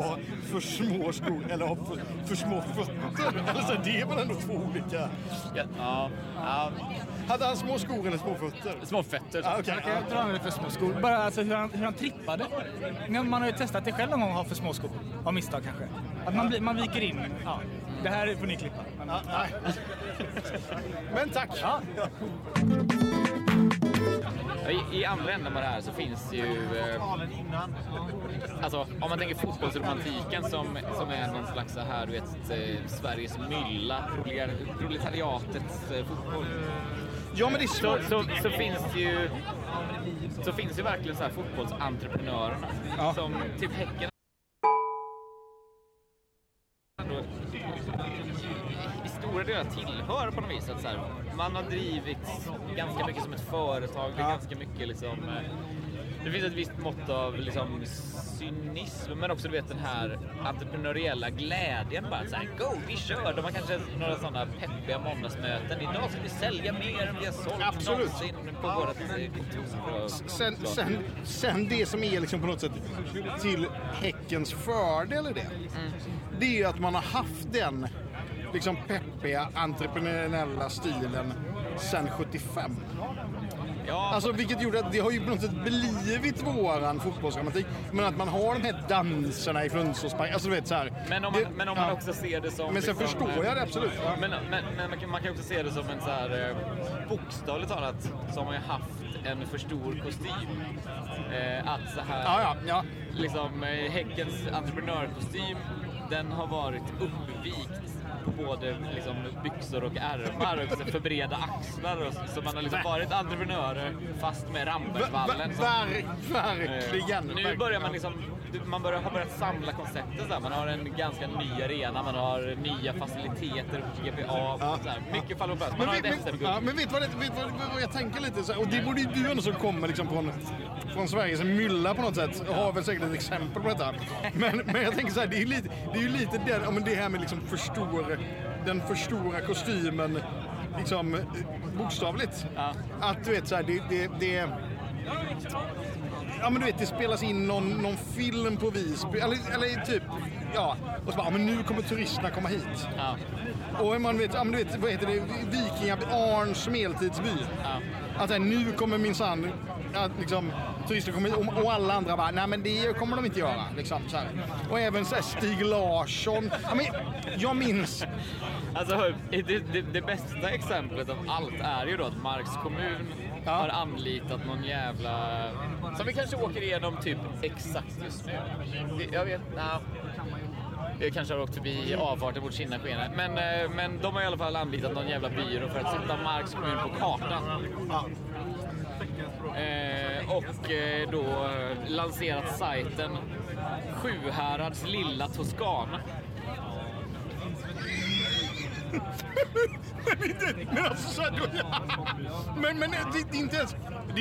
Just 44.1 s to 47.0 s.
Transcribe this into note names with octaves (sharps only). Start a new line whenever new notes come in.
A4 G#5 B5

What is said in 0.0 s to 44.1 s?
att ha för små skor eller ha för, för små fötter. Alltså, det är väl ändå två olika... Ja, ja, ja, Hade han små skor eller små fötter? små fötter. Ah, okej. Okej, Jag tror han hade för små skor. Bara alltså hur han, hur han trippade. Men Man har ju testat det själv någon gång att ha för små skor. Av misstag kanske. Att man, blir, man viker in. Ja. Det här får ni klippa. Men, Ja, nej. Men tack! ja. I, I andra änden av det här så finns ju... Eh, alltså, om man tänker fotbollsromantiken som, som är någon slags så här, du vet, eh, Sveriges mylla, proletar- proletariatets eh, fotboll. Ja, men det är Så, så, så finns det ju... Så finns ju verkligen så här fotbollsentreprenörerna Ja. som typ Häcken